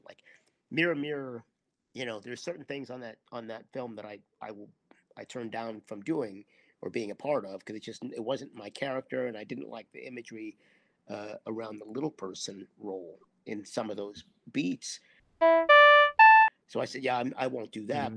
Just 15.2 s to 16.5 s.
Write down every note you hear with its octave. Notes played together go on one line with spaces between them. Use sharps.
E4
D5
A5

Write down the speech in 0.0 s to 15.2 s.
like mirror mirror you know there's certain things on that on that film that i i will i turned down from doing or being a part of because it just it wasn't my character and i didn't like the imagery uh, around the little person role in some of those beats